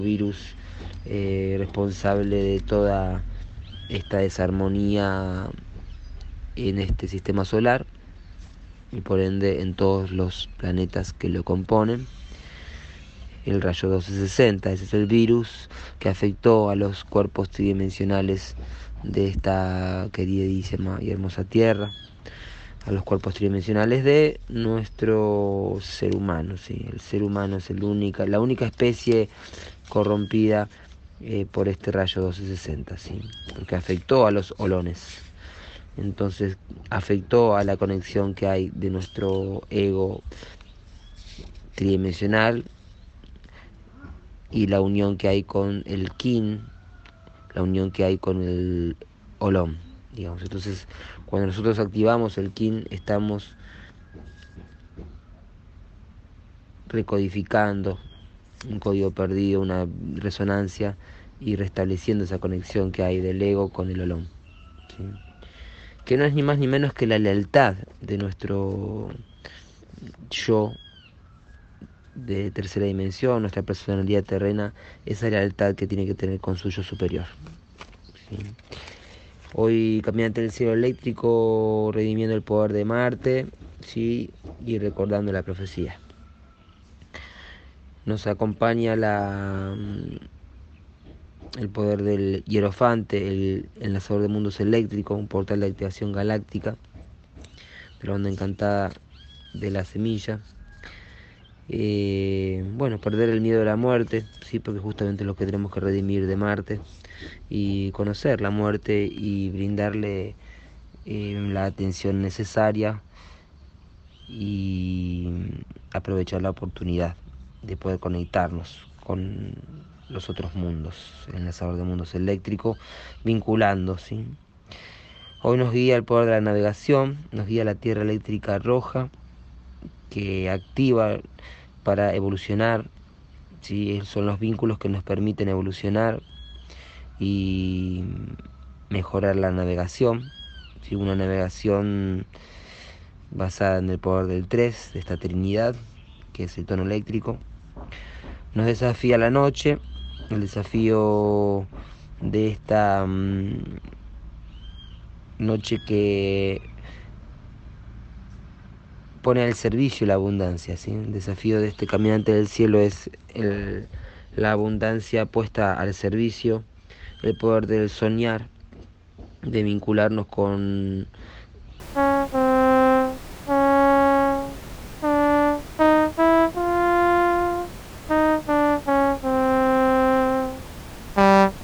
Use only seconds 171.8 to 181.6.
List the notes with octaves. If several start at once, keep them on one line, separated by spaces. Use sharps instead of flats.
C#4
C4
C#4
D4
D#4
E4
F4
D#4
D4
C#4
C4
G3